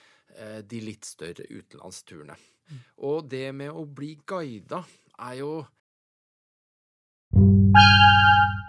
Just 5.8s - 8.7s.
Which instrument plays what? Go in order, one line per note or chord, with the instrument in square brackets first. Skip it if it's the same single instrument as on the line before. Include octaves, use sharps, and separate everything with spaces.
[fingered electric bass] D#1 G2 G3
[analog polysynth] G#5 F6 G6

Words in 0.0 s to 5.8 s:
eh, de litt større utenlandsturene. Mm. Og det med å bli guida er jo